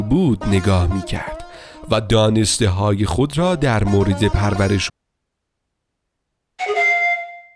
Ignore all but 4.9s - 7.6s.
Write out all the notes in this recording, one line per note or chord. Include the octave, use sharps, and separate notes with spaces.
F#5
G#4
F5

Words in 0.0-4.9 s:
بود نگاه می کرد و دانسته های خود را در مورد پرورش